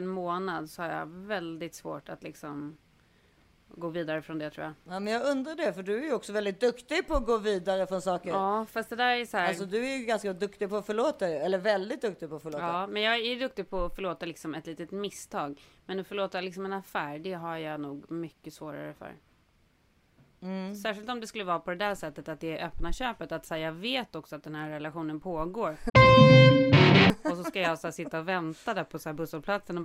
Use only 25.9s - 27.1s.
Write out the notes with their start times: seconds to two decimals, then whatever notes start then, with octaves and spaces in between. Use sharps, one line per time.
25.96 D1 A#1 B2 C5
26.17 D3 A3 B3
26.30 C3 D#3 C4
26.51 C#4
26.73 D3 F#3
26.94 F#2 G3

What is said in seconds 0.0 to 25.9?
en månad så har jag väldigt svårt att liksom gå vidare från det tror jag. Ja, men jag undrar det, för du är ju också väldigt duktig på att gå vidare från saker. Ja, fast det där är så här. Alltså du är ju ganska duktig på att förlåta, eller väldigt duktig på att förlåta. Ja, men jag är duktig på att förlåta liksom ett litet misstag. Men att förlåta liksom en affär, det har jag nog mycket svårare för. Mm. Särskilt om det skulle vara på det där sättet att det är öppna köpet. Att säga, jag vet också att den här relationen pågår.